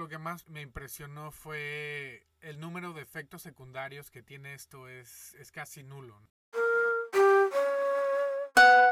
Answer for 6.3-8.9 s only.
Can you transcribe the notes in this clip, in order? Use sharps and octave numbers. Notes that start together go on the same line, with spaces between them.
A#4
G4
C#5
B4 F#5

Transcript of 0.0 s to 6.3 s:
Lo que más me impresionó fue el número de efectos secundarios que tiene esto es, es casi nulo.